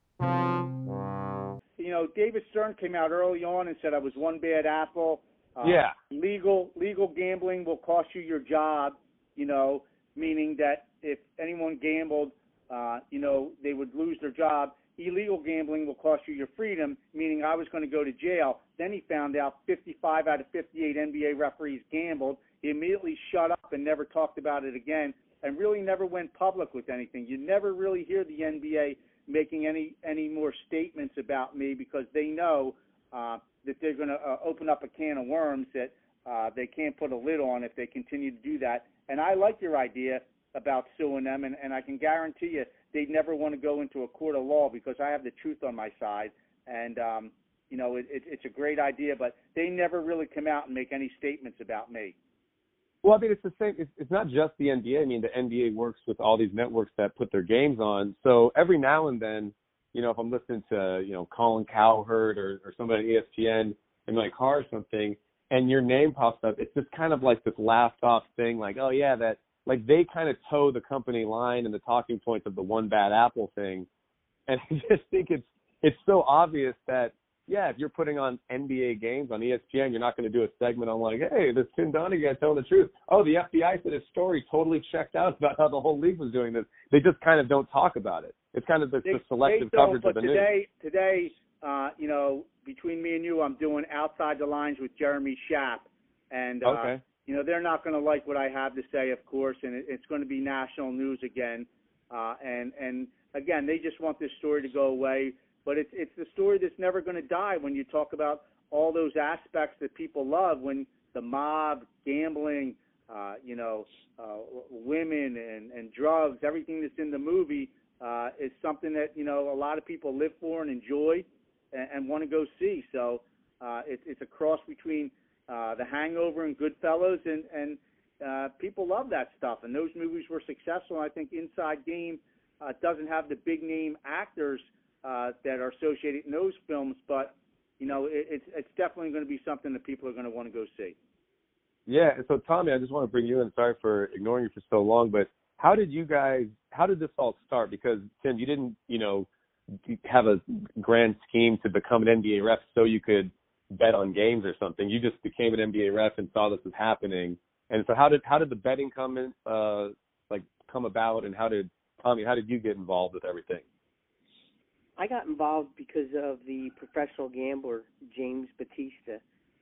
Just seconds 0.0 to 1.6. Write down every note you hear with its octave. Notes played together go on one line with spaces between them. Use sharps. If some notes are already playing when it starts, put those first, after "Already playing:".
B1 C3 F3 C4
G2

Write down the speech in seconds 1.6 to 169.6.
you know, David Stern came out early on and said I was one bad apple. Uh, yeah. Legal legal gambling will cost you your job. You know, meaning that if anyone gambled uh, you know, they would lose their job. Illegal gambling will cost you your freedom, meaning I was going to go to jail. Then he found out 55 out of 58 NBA referees gambled. He immediately shut up and never talked about it again, and really never went public with anything. You never really hear the NBA making any any more statements about me because they know uh, that they're going to uh, open up a can of worms that uh, they can't put a lid on if they continue to do that. And I like your idea about suing them, and, and I can guarantee you they'd never want to go into a court of law because I have the truth on my side. And um, you know, it, it, it's a great idea, but they never really come out and make any statements about me. Well, I mean, it's the same. It's, it's not just the NBA. I mean, the NBA works with all these networks that put their games on. So every now and then, you know, if I'm listening to, you know, Colin Cowherd or, or somebody at ESPN in my car or something, and your name pops up, it's just kind of like this laughed off thing, like, oh yeah, that like they kind of toe the company line and the talking points of the one bad apple thing. And I just think it's it's so obvious that yeah, if you're putting on NBA games on ESPN, you're not going to do a segment on like, hey, this Tim Donaghy guy telling the truth. Oh, the FBI said his story totally checked out about how the whole league was doing this. They just kind of don't talk about it. It's kind of the, they, the selective they coverage but of the today, news. Today, uh, you know, between me and you, I'm doing outside the lines with Jeremy Schaap, and uh, okay you know they're not going to like what I have to say, of course, and it, it's going to be national news again. Uh, and and again, they just want this story to go away. But it's it's the story that's never going to die when you talk about all those aspects that people love when the mob, gambling, uh, you know, uh, women and and drugs, everything that's in the movie uh, is something that you know a lot of people live for and enjoy and, and want to go see. So uh, it's it's a cross between uh, The Hangover and Goodfellas, and and uh, people love that stuff, and those movies were successful. I think Inside Game uh, doesn't have the big name actors uh, that are associated in those films, but you know, it, it's it's definitely going to be something that people are going to want to go see. Yeah, so Tommy, I just want to bring you in. Sorry for ignoring you for so long, but how did you guys? How did this all start? Because Tim, you didn't, you know, have a grand scheme to become an NBA ref so you could bet on games or something. You just became an NBA ref and saw this was happening. And so, how did how did the betting come in, uh, like come about, and how did Tommy? How did you get involved with everything? I got involved because of the professional gambler James Battista